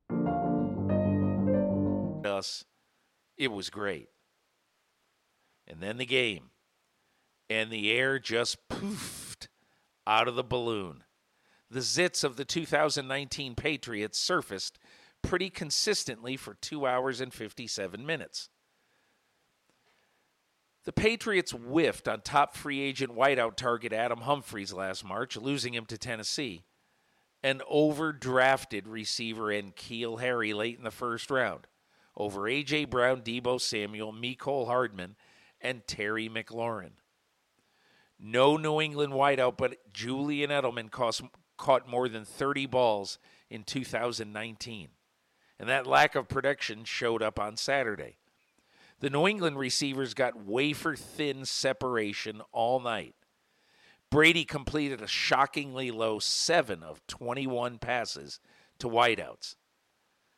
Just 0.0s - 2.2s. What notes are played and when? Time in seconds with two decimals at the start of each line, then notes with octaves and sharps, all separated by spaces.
0.10 D3 F3 A#3
0.25 D#2 F5
0.42 D3 F3 A#3
0.58 G1
0.74 G2 D3
0.89 G1 D#5
1.05 G2 D3
1.21 G1
1.37 G2 D3
1.47 C5
1.54 G1 D5
1.69 G2 D3
1.85 G1
2.03 D#3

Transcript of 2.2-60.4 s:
us, it was great. And then the game and the air just poofed out of the balloon. The zits of the 2019 Patriots surfaced pretty consistently for 2 hours and 57 minutes. The Patriots whiffed on top free agent wideout target Adam Humphries last March, losing him to Tennessee, and overdrafted receiver N'Keal Harry late in the first round over A.J. Brown, Deebo Samuel, Mecole Hardman, and Terry McLaurin. No New England wideout, but Julian Edelman cost, caught more than 30 balls in 2019. And that lack of production showed up on Saturday. The New England receivers got wafer thin separation all night. Brady completed a shockingly low 7 of 21 passes to wideouts.